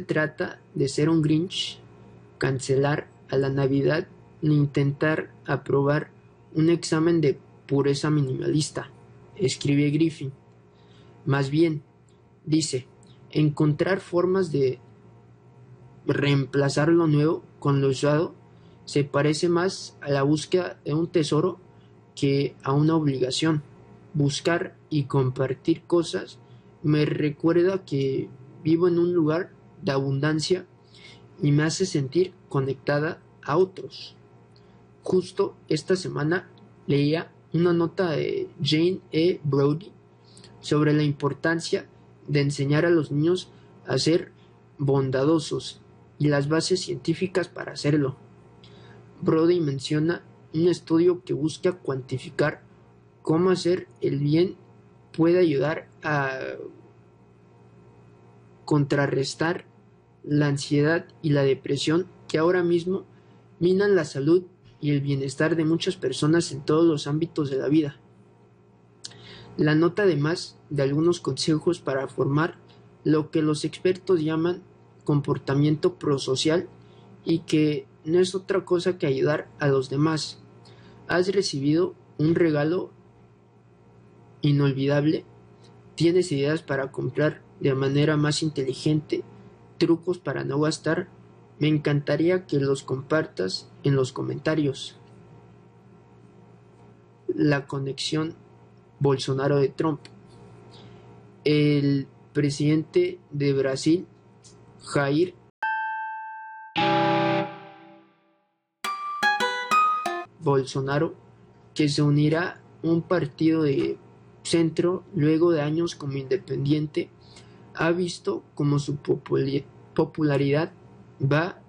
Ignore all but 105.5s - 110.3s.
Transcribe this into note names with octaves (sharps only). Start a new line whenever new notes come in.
A5 G6
E3 G3 G#5
D6
G#5
B4
D#6
F4